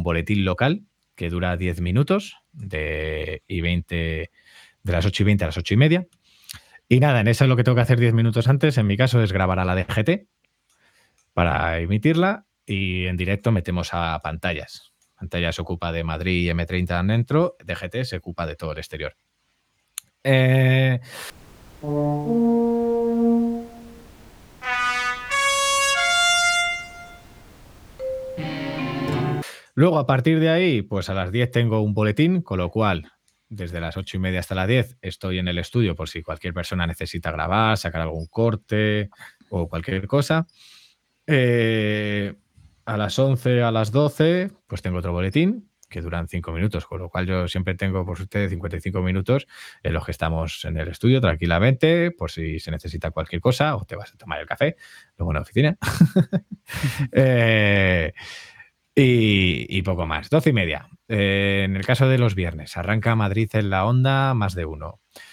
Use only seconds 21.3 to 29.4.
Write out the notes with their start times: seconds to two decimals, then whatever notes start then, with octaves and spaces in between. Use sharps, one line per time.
21.83 D3
22.27 A#3
24.63 B3
25.30 C#5
25.96 F5
27.99 C5
28.39 C3 D#3 C#4 D#4 G4
28.78 C3 C4 C#4 F4
29.08 B2 D3